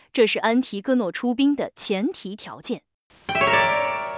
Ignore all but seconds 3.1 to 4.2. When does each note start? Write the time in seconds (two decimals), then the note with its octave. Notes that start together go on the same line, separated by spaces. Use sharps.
3.29 G5
3.35 E5
3.41 C#5
3.47 A#4
3.53 D5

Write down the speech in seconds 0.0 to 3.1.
这是安提戈诺出兵的前提条件。